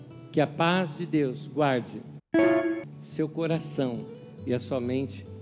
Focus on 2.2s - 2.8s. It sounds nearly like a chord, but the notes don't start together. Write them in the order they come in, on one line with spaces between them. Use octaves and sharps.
E4 C#5 F4